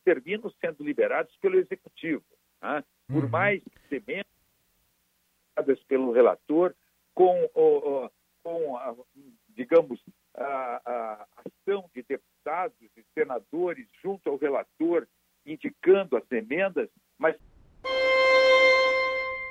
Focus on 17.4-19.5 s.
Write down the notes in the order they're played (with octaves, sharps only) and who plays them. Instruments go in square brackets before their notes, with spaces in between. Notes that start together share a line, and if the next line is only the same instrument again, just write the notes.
[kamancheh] C5 [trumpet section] C6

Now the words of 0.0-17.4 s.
terminam sendo liberados pelo Executivo. Tá? Por uhum. mais sementas pelo relator, com, com a, digamos, a, a ação de deputados e senadores junto ao relator indicando as emendas, mas